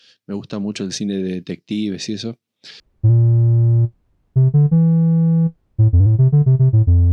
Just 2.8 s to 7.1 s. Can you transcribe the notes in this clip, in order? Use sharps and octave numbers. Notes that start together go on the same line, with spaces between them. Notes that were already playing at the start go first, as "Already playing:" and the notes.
A2
A#2
C3
D3
E3
A2
F2
G2
A2
C3
D3
C3
C3
A2
F2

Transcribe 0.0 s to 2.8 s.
Me gusta mucho el cine de detectives y eso.